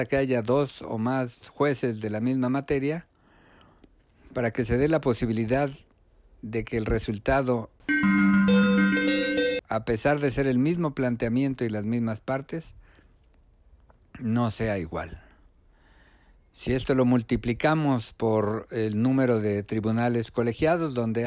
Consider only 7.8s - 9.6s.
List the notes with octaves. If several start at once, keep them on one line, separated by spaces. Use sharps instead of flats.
D4
G3
G3
G3
G3 B4
G3
D4
D4 B4
D4 C5
D4
D4 B4